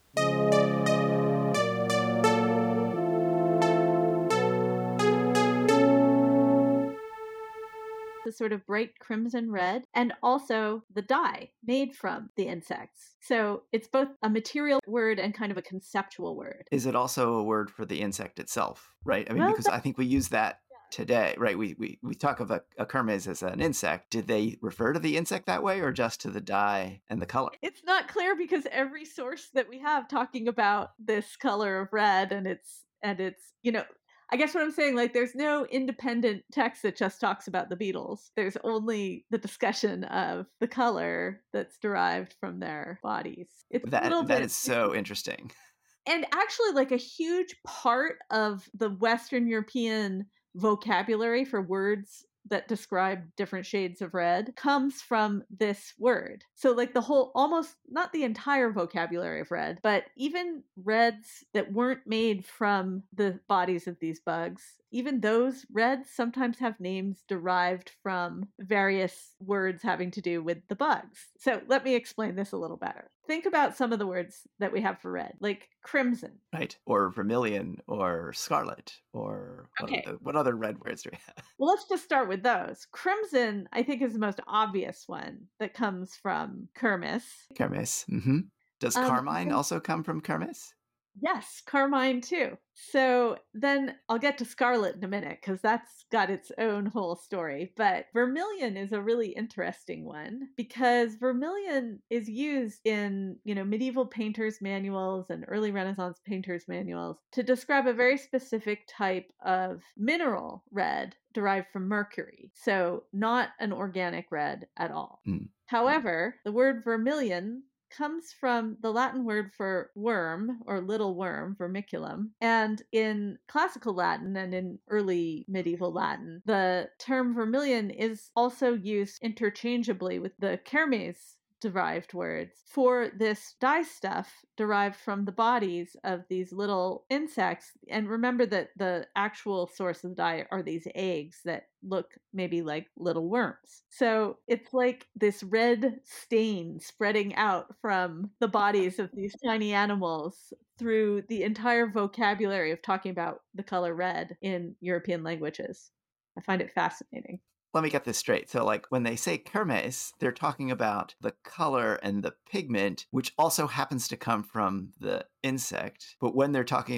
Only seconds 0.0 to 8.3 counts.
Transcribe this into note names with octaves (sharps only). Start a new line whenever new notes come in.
C#3 F3 G#3 D#5
D5
D#5
A#2 F#3 A#3 D5
D5
A4
E3 A3 C4 F4
A4
B2 F#3 B3 A4
G#4
G#4
B2 F#3 A3 C#4 A4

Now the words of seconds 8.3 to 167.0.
a sort of bright crimson red, and also the dye made from the insects. So it's both a material word and kind of a conceptual word. Is it also a word for the insect itself, right? I mean, because I think we use that today, right? We, we, we talk of a, a kermes as an insect. Did they refer to the insect that way or just to the dye and the color? It's not clear because every source that we have talking about this color of red and it's and it's you know I guess what I'm saying, like, there's no independent text that just talks about the beetles. There's only the discussion of the color that's derived from their bodies. It's a little That, that bit, is so interesting. and actually, like, a huge part of the Western European vocabulary for words that describe different shades of red comes from this word. So, like the whole, almost not the entire vocabulary of red, but even reds that weren't made from the bodies of these bugs, even those reds sometimes have names derived from various words having to do with the bugs. So, let me explain this a little better. Think about some of the words that we have for red, like crimson. Right. Or vermilion or scarlet or what, Okay. other, what other red words do we have? Well, let's just start with those. Crimson, I think, is the most obvious one that comes from Kermis. Kermes. hmm Does Um, carmine also come from Kermes? Yes, carmine too. So then I'll get to scarlet in a minute because that's got its own whole story. But vermilion is a really interesting one because vermilion is used in, you know, medieval painters' manuals and early Renaissance painters' manuals to describe a very specific type of mineral red derived from mercury. So not an organic red at all. Mm. However, the word vermilion comes from the Latin word for worm or little worm, vermiculum. And in classical Latin and in early medieval Latin, the term vermilion is also used interchangeably with the kermes derived words for this dye stuff derived from the bodies of these little insects. And remember that the actual source of the dye are these eggs that look maybe like little worms. So it's like this red stain spreading out from the bodies of these tiny animals through the entire vocabulary of talking about the color red in European languages. I find it fascinating. Let me get this straight. So, like when they say kermes, they're talking about the color and the pigment, which also happens to come from the insect. But when they're talking